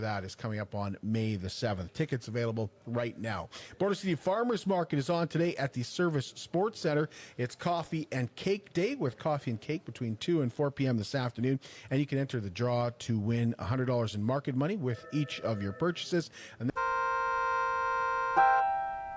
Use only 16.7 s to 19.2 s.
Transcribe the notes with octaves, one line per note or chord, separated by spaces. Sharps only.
A#4 C5
E5 G5 A#5